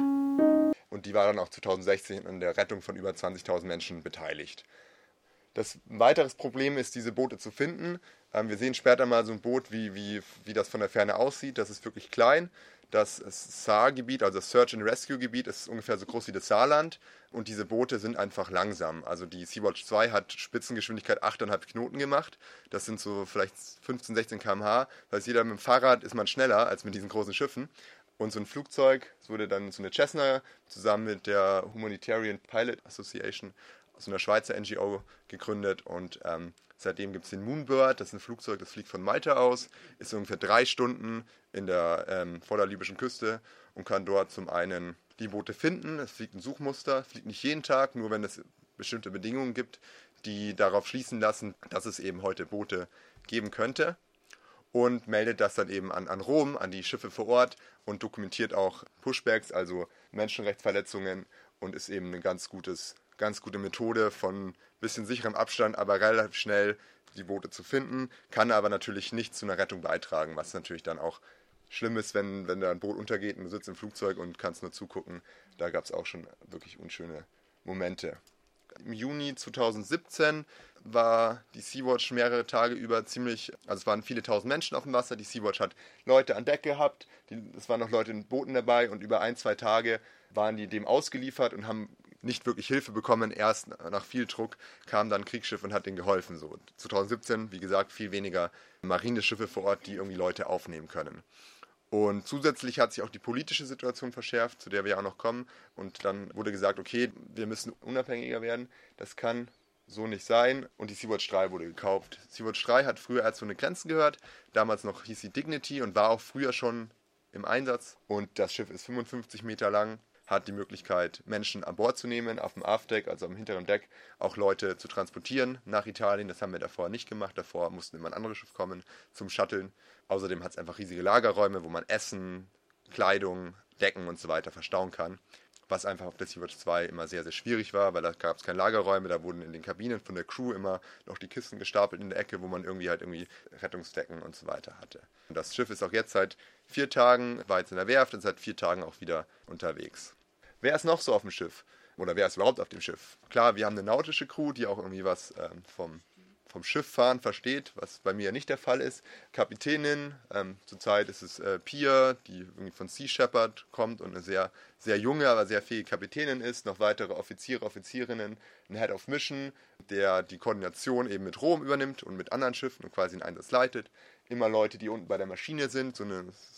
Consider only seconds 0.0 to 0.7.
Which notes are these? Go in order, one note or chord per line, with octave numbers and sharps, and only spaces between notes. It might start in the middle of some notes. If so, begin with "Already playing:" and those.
Already playing: C#4
D#4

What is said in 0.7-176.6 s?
und die war dann auch 2016 an der Rettung von über 20.000 Menschen beteiligt. Das weiteres Problem ist, diese Boote zu finden. Ähm, wir sehen später mal so ein Boot, wie, wie, wie das von der Ferne aussieht. Das ist wirklich klein. Das Saar-Gebiet, also das Search and Rescue-Gebiet, ist ungefähr so groß wie das Saarland und diese Boote sind einfach langsam. Also die Sea-Watch 2 hat Spitzengeschwindigkeit 8,5 Knoten gemacht. Das sind so vielleicht 15, 16 km/h. Weiß jeder, mit dem Fahrrad ist man schneller als mit diesen großen Schiffen. Und so ein Flugzeug, es wurde dann so eine Cessna zusammen mit der Humanitarian Pilot Association aus einer Schweizer NGO gegründet und ähm, seitdem gibt es den Moonbird, das ist ein Flugzeug, das fliegt von Malta aus, ist ungefähr drei Stunden in der, ähm, vor der libyschen Küste und kann dort zum einen die Boote finden, es fliegt ein Suchmuster, fliegt nicht jeden Tag, nur wenn es bestimmte Bedingungen gibt, die darauf schließen lassen, dass es eben heute Boote geben könnte. Und meldet das dann eben an, an Rom, an die Schiffe vor Ort und dokumentiert auch Pushbacks, also Menschenrechtsverletzungen und ist eben ein ganz gutes ganz gute Methode von bisschen sicherem Abstand, aber relativ schnell die Boote zu finden, kann aber natürlich nicht zu einer Rettung beitragen, was natürlich dann auch schlimm ist, wenn, wenn da ein Boot untergeht und du sitzt im Flugzeug und kannst nur zugucken. Da gab es auch schon wirklich unschöne Momente. Im Juni 2017 war die Sea-Watch mehrere Tage über ziemlich, also es waren viele tausend Menschen auf dem Wasser. Die Sea-Watch hat Leute an Deck gehabt, die, es waren noch Leute in Booten dabei und über ein, zwei Tage waren die dem ausgeliefert und haben nicht wirklich Hilfe bekommen. Erst nach viel Druck kam dann ein Kriegsschiff und hat denen geholfen. So 2017, wie gesagt, viel weniger Marineschiffe vor Ort, die irgendwie Leute aufnehmen können. Und zusätzlich hat sich auch die politische Situation verschärft, zu der wir ja auch noch kommen. Und dann wurde gesagt, okay, wir müssen unabhängiger werden. Das kann so nicht sein. Und die Sea-Watch 3 wurde gekauft. Sea-Watch 3 hat früher als so eine Grenzen gehört. Damals noch hieß sie Dignity und war auch früher schon im Einsatz. Und das Schiff ist 55 Meter lang hat die Möglichkeit, Menschen an Bord zu nehmen, auf dem Aftdeck, also am hinteren Deck, auch Leute zu transportieren nach Italien. Das haben wir davor nicht gemacht. Davor mussten immer ein anderes Schiff kommen zum Shutteln. Außerdem hat es einfach riesige Lagerräume, wo man Essen, Kleidung, Decken und so weiter verstauen kann. Was einfach auf der Sea-Watch 2 immer sehr, sehr schwierig war, weil da gab es keine Lagerräume, da wurden in den Kabinen von der Crew immer noch die Kisten gestapelt in der Ecke, wo man irgendwie halt irgendwie Rettungsdecken und so weiter hatte. Und das Schiff ist auch jetzt seit vier Tagen, war jetzt in der Werft und seit vier Tagen auch wieder unterwegs. Wer ist noch so auf dem Schiff? Oder wer ist überhaupt auf dem Schiff? Klar, wir haben eine nautische Crew, die auch irgendwie was ähm, vom, vom Schifffahren versteht, was bei mir nicht der Fall ist. Kapitänin, ähm, zurzeit ist es äh, Pia, die irgendwie von Sea Shepherd kommt und eine sehr, sehr junge, aber sehr fähige Kapitänin ist. Noch weitere Offiziere, Offizierinnen, ein Head of Mission, der die Koordination eben mit Rom übernimmt und mit anderen Schiffen und quasi einen Einsatz leitet. Immer Leute, die unten bei der Maschine sind, so eine